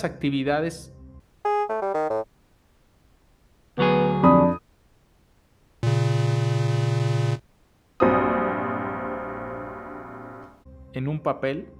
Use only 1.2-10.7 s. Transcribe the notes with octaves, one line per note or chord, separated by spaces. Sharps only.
G#4
A3
G3
D#3
A2
D2 F#3 B3 G#4
F2 D4 B5 D#6
A#2 C#3
A#1 G2 F#3 C4 D#6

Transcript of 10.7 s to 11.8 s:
en un papel